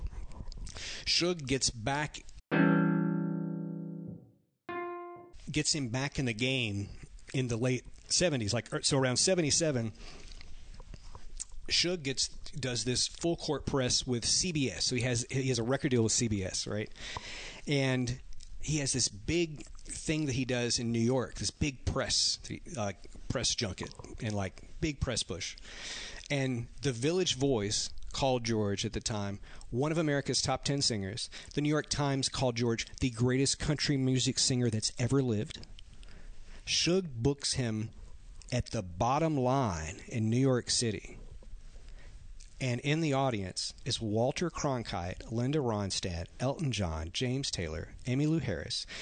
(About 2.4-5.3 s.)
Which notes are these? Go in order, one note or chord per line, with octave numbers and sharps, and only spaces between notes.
E3 G3 B3 C#4 D4
F4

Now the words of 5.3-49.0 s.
gets him back in the game in the late seventies, like er, so around seventy seven. Shug gets does this full court press with CBS. So he has he has a record deal with CBS, right? And he has this big thing that he does in New York, this big press uh, press junket and like big press push. And the Village Voice called George at the time one of America's top 10 singers. The New York Times called George the greatest country music singer that's ever lived. Shug books him at the bottom line in New York City. And in the audience is Walter Cronkite, Linda Ronstadt, Elton John, James Taylor, Emmylou Harris,